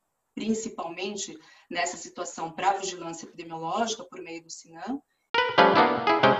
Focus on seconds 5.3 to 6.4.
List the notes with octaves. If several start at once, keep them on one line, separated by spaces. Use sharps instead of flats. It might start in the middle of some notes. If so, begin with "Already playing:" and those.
A#4 B4
F3 G3 A3 C#4 F4 B4
A#3 B3 D4 E4
E4 G#4
C3 G#3 C#4 G5